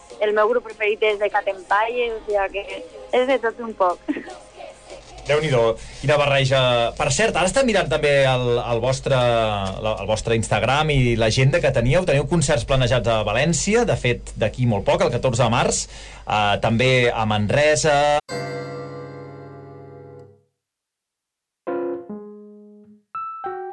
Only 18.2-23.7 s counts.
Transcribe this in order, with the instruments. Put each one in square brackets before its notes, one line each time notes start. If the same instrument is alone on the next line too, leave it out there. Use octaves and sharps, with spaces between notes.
[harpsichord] C#2 G2 C5
[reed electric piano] C#4 F4 B4 C5
G#3
E6
F#4 G5